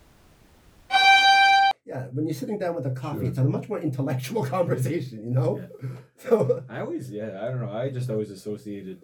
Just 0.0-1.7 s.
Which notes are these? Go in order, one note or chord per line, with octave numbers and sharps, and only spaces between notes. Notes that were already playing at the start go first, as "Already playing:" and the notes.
G5